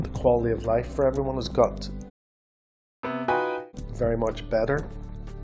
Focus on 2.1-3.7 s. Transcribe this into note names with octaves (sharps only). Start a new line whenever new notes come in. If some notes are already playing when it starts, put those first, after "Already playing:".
C3 B3
D#4 F4 F#4 B4 G5 G#5